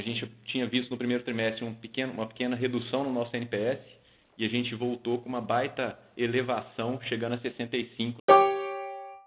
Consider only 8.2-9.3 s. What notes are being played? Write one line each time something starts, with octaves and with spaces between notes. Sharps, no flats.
G4 C#5 G5 D6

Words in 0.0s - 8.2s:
gente tinha visto no primeiro trimestre um pequeno, uma pequena redução no nosso NPS e a gente voltou com uma baita elevação, chegando a 65